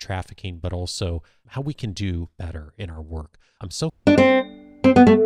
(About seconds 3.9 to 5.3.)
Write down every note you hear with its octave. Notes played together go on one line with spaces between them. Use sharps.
D4
C4
C4
B3
A3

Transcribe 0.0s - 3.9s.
trafficking, but also how we can do better in our work. I'm so